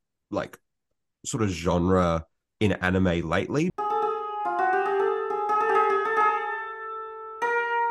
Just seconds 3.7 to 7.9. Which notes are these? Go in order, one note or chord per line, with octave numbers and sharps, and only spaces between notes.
G#4
A4
G#4
F4
F#4
G4
G#4
A4
G#4
G#4
A4
G4
G#4
G#4
A4
G#4 A4
A#4